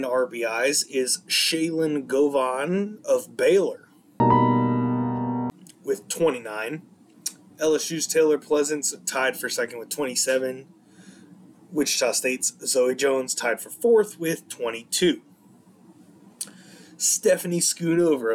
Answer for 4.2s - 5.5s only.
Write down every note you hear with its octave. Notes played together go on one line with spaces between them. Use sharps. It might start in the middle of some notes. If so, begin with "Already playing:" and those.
Already playing: B2 G3 A#3 D#4 A5 A#5
B5